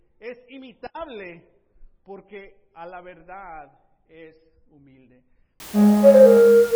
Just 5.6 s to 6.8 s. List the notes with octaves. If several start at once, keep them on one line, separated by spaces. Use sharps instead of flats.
G#3
C#5
C5
A#4